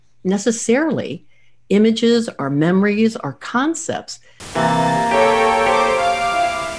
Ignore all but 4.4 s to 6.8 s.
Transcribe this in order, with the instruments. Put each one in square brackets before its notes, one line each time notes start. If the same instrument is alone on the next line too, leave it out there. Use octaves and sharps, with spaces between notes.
[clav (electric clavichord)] C3 E3 [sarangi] A#3 [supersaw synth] A6
[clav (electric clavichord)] G4 [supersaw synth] A4 C#5 G5
[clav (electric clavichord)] G4 C#5 [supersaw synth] C5 D6
[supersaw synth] F5 D6
[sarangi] E4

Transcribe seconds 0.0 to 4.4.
necessarily images or memories or concepts